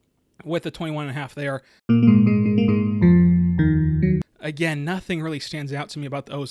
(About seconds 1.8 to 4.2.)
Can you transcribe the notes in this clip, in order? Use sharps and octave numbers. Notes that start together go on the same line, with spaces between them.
A#2 A#3
A#3
G#2 G#3
G#2 G#3
G#3
A#3
G#2 G#3
F2 F3
D#2 D#3
F#3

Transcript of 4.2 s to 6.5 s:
Again, nothing really stands out to me about those.